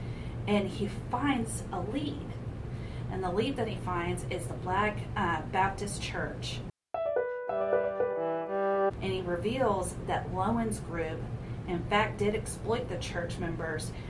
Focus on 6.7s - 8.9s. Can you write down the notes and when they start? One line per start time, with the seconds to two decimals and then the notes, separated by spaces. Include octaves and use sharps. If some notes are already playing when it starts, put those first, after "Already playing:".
6.94 E5
7.06 D5
7.16 B4
7.49 G3 E5
7.60 D5
7.73 B4
7.84 D5
8.00 B4
8.16 E3
8.50 G3
8.74 G4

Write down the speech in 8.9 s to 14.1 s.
And he reveals that Loewen's group, in fact, did exploit the church members